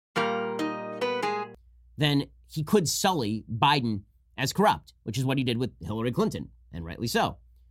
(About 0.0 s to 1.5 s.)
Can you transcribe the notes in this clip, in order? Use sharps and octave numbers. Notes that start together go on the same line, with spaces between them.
A#2 G3 A#3 A#4 A#5
D#4 D#5
B3 B4
G#3 G#4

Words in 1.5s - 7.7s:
then he could sully Biden as corrupt, which is what he did with Hillary Clinton, and rightly so.